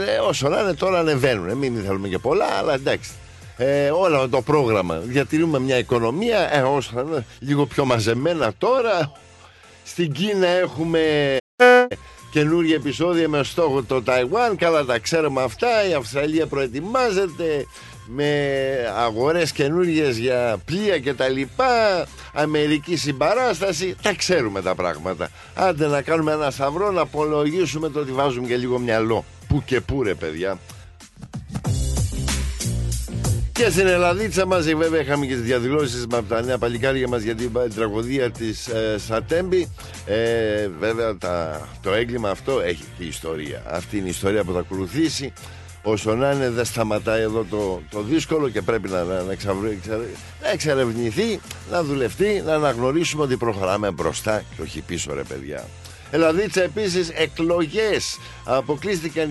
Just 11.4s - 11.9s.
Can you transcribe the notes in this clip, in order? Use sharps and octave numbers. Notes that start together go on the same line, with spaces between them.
B3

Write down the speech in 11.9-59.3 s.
καινούργια επεισόδια με στόχο το Ταϊουάν. Καλά τα ξέρουμε αυτά. Η Αυστραλία προετοιμάζεται με αγορές καινούργιες για πλοία και τα λοιπά. Αμερική συμπαράσταση. Τα ξέρουμε τα πράγματα. Άντε να κάνουμε ένα σταυρό να απολογίσουμε το ότι βάζουμε και λίγο μυαλό. Που και που ρε παιδιά και στην Ελλαδίτσα μας βέβαια είχαμε και τις διαδηλώσεις με τα νέα παλικάρια μας για την τραγωδία της ε, Σατέμπη. Ε, βέβαια τα, το έγκλημα αυτό έχει και ιστορία. Αυτή είναι η ιστορία που θα ακολουθήσει. Όσο να είναι δεν σταματάει εδώ το, το δύσκολο και πρέπει να, να, να, να εξερευνηθεί να δουλευτεί να αναγνωρίσουμε ότι προχωράμε μπροστά και όχι πίσω ρε παιδιά Ελλαδίτσα επίσης εκλογές. Αποκλείστηκαν